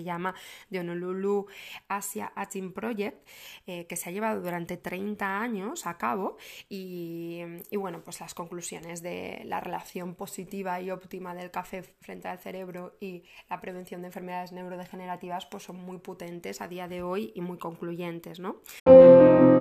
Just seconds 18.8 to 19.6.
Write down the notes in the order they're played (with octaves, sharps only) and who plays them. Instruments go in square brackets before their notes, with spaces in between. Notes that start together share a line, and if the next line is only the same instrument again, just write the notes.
[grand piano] F3 [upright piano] C4
[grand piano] C3
D#4
C3